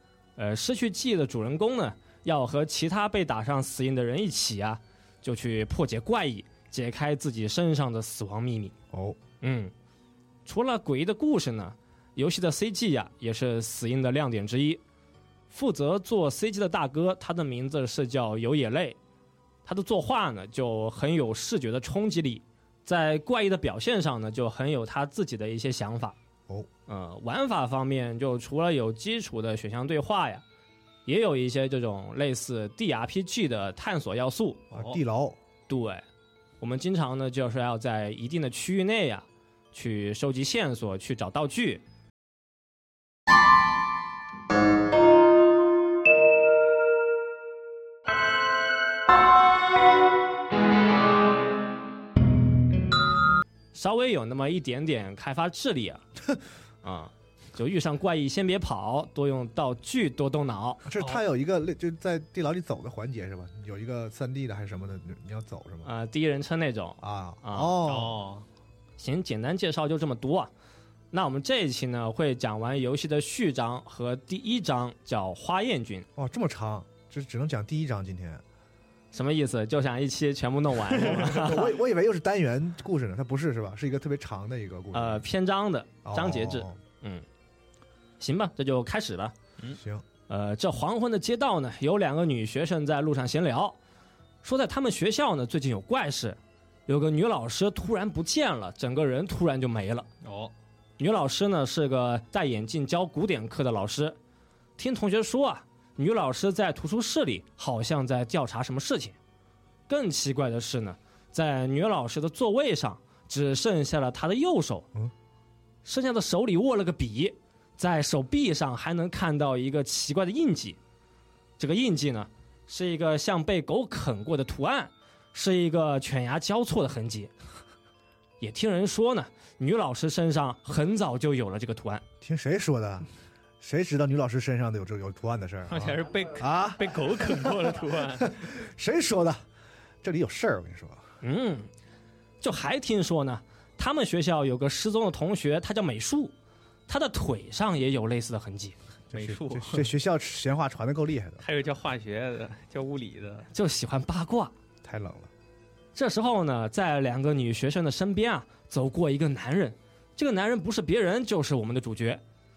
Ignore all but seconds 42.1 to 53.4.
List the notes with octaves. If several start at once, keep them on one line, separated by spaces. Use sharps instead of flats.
A5 B5 C6 D6
G#2
D#4 F4
A#4 D#5 E7
A4 C5 E5 F#6
F#4 F#5 C6 E6 A6
D4 B4
E3 G#3 B3
A4 B4
C4 D5
E2 B2 G#3
D2 F#3
D#6 F6